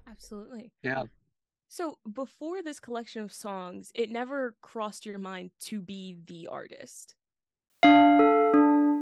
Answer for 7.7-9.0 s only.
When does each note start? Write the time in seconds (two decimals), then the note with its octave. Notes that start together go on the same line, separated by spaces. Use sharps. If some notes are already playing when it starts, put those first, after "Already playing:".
7.83 D4 F5
8.19 A4
8.54 D4